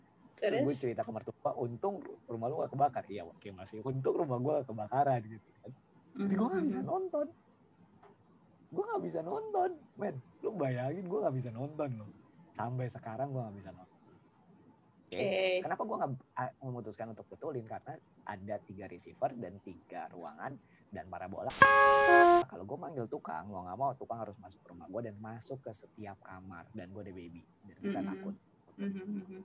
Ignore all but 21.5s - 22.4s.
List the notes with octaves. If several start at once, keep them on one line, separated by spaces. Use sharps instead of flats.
G#4 C#5
F4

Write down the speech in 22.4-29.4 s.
Kalau gue manggil tukang, mau nggak mau tukang harus masuk ke rumah gue dan masuk ke setiap kamar dan gue ada baby dan kita Mhm. takut Mhm.